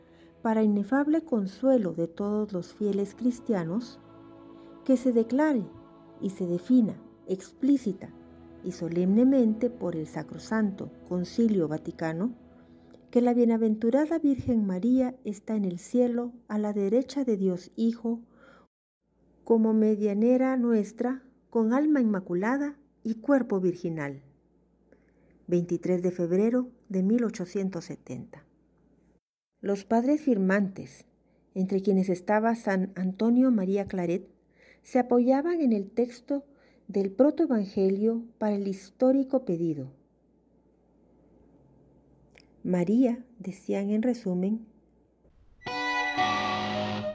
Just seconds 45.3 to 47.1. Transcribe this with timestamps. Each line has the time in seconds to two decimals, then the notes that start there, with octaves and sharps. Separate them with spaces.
45.68 D4 B4 F#5 G#5 B6
46.18 G#2 F#4 F#5 D6
46.73 D#5